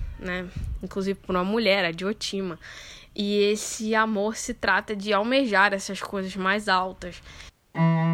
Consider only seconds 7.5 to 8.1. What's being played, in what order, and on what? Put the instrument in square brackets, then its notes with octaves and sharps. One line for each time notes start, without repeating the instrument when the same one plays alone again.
[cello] E3